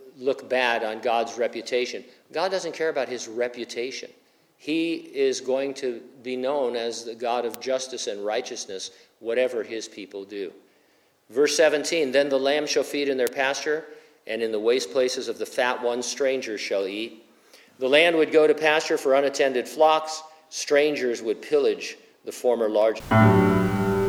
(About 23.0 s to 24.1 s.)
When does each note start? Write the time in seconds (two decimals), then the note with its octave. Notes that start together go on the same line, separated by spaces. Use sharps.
23.11 A2
23.20 G2 F#3
23.72 G3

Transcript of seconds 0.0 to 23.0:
look bad on God's reputation. God doesn't care about his reputation. He is going to be known as the God of justice and righteousness, whatever his people do. Verse 17 Then the lamb shall feed in their pasture, and in the waste places of the fat ones strangers shall eat. The land would go to pasture for unattended flocks, strangers would pillage the former large